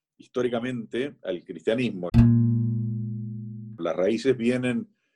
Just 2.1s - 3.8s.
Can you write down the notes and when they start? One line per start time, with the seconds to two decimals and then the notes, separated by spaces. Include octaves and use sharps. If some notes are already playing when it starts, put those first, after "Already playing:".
2.14 A#2 G#3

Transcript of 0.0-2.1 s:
históricamente al cristianismo.